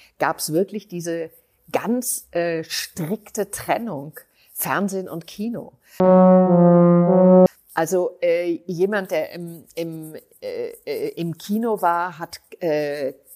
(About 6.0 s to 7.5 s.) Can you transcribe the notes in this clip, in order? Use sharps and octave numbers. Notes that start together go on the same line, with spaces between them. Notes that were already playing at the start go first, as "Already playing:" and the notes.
Already playing: F#3
F3
F#3